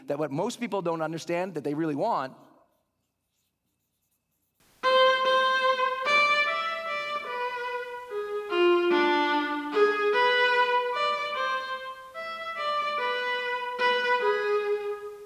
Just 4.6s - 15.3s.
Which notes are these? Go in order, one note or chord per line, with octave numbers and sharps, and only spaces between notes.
C5
C5
D5
E5
D5
B4
G#4
F4
D4
G#4
B4
D5
C5
E5
D5
B4
B4
G#4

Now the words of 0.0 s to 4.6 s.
that what most people don't understand that they really want,